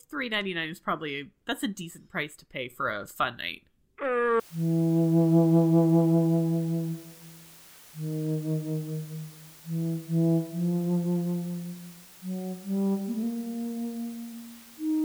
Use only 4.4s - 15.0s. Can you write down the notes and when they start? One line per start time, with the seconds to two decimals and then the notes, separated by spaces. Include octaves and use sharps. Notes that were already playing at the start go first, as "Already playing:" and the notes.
4.51 E3
7.94 D#3
9.65 E3
10.07 E3
10.51 F3
12.22 F#3
12.64 G3
13.07 A#3
13.15 A3
13.22 A#3
14.78 D#4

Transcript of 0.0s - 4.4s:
three ninety nine is probably a, that's a decent price to pay for a fun night.